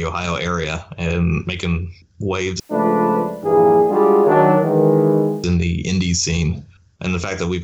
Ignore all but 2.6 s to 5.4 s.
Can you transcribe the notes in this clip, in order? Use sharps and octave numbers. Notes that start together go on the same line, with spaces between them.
C#2 F3 A3 D4 B4
A#1 G2 E3 G3 A#3 G#4
G3 G#3 D4 F4 F#4 G#4
D#3 F#3 D4
D#3 E3 G#3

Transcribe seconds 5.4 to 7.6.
in the indie scene. And the fact that we've